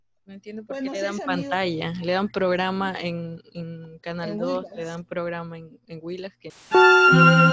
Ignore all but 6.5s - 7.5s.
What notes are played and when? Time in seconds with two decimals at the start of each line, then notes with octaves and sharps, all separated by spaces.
6.74 F#4 A5 F6
7.12 E3 C4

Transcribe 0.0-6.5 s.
No entiendo por Bueno, qué le dan amigo- pantalla. Le dan programa en, en Canal En 2, le dan programa en, en Willax, que